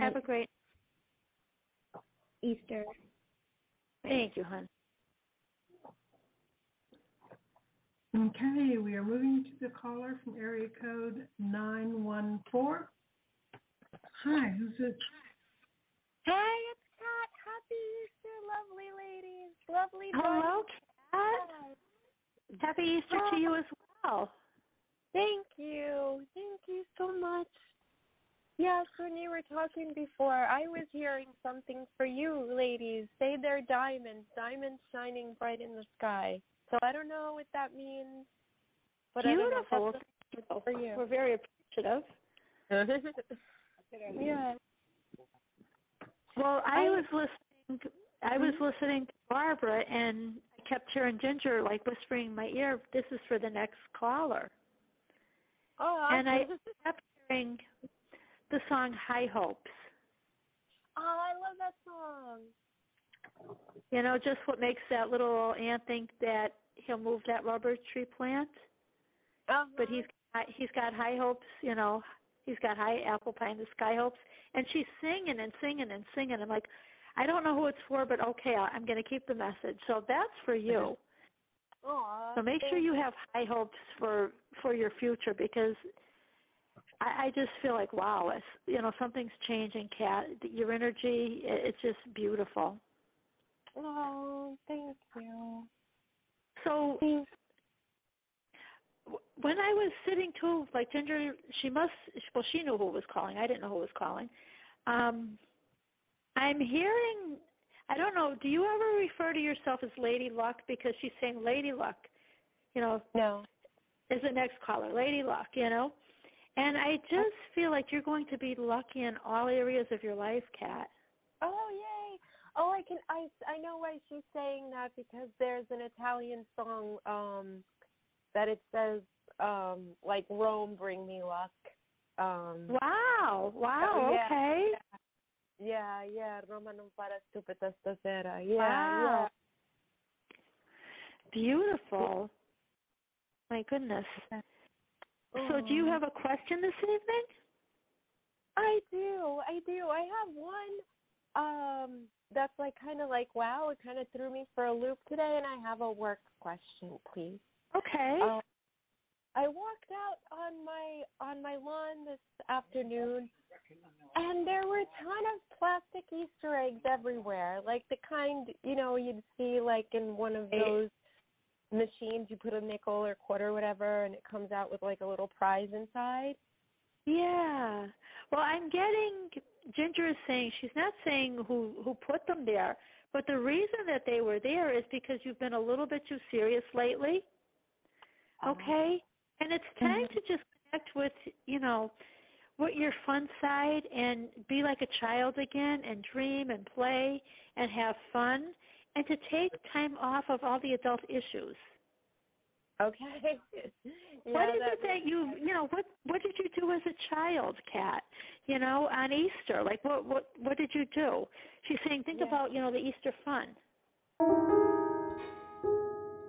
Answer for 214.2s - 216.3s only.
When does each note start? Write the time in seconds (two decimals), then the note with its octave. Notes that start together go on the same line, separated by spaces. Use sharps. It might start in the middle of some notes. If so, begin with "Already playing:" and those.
Already playing: D#4 E4
214.29 G4
214.49 G#4
215.64 G#4